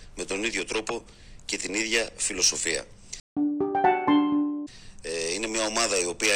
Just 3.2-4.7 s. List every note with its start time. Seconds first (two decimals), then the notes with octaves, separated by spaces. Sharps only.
3.37 D4
3.61 G4
3.75 G5
3.84 F#4 F#5 A5
4.07 D4 A5 C6
4.32 D4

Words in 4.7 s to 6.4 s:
Ε, είναι μια ομάδα η οποία